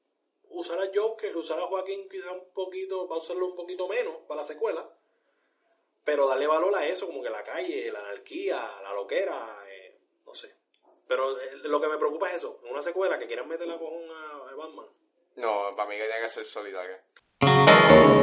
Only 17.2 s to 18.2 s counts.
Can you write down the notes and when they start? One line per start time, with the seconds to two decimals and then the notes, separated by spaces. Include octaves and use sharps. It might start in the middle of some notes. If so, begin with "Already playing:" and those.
17.42 C#3 F#3
17.67 E3 G#3 C#4 A4 A#4 D#5
17.90 D#2 C#5
18.03 C#3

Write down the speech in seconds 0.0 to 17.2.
Usar a Joker, usar a Joaquín quizá un poquito, va a usarlo un poquito menos para la secuela. Pero darle valor a eso, como que la calle, la anarquía, la loquera, eh, no sé. Pero eh, lo que me preocupa es eso, una secuela que quieran meter la cojón a, a Batman. No, para mí que tiene que ser solidaria.